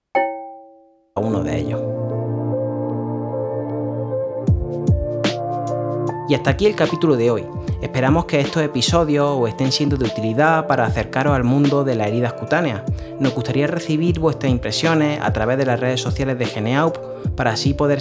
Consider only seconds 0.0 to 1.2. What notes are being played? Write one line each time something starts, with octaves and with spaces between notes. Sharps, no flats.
E4 C#5 G5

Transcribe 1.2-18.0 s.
uno de ellos. Y hasta aquí el capítulo de hoy. Esperamos que estos episodios os estén siendo de utilidad para acercaros al mundo de las heridas cutáneas. Nos gustaría recibir vuestras impresiones a través de las redes sociales de Geneaup para así poder